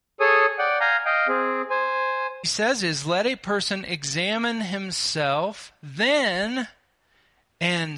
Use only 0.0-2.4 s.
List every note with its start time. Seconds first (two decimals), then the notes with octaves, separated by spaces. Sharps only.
0.20 G#4 A4 C#5 G#5 D#6
0.59 D5 F#5 G5
0.80 F5 G#5 A#5 G6
1.05 D#5 F5 G5
1.28 C4 G#4
1.70 C5 G#5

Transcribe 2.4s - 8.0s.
says is, let a person examine himself, then and